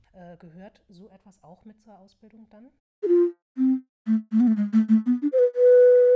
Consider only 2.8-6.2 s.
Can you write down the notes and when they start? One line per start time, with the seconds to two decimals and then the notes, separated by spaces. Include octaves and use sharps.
3.03 G#4
3.08 F4
3.57 C4
4.07 A3
4.32 A3
4.40 B3
4.47 A3
4.57 G#3
4.73 A3
4.89 A3
5.06 B3
5.22 D4
5.33 C5
5.39 B4
5.55 B4